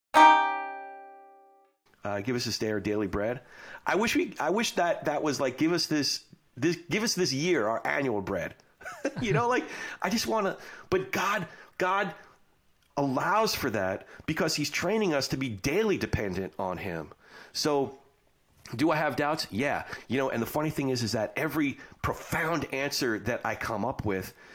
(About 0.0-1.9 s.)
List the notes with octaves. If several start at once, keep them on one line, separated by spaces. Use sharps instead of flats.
C#4 D#4 G4